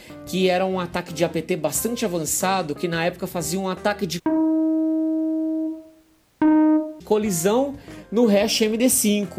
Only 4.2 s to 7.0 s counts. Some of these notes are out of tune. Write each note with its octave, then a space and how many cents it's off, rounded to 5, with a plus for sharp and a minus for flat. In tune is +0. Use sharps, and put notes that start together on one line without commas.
D#4 +35
D#4 -10